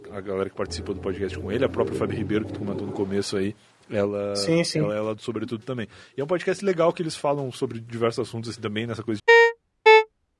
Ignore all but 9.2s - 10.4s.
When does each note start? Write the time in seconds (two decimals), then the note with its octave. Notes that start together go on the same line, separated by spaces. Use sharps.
9.28 A#4
9.86 A4